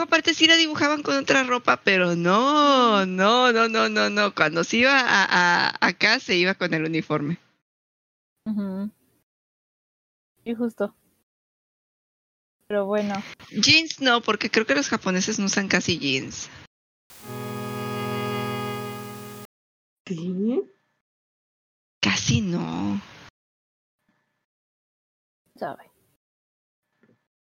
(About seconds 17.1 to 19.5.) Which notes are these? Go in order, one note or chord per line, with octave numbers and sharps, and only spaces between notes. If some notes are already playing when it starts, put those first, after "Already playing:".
G#2 B2 G#4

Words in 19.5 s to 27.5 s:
¿Sí? Casi no. sabe.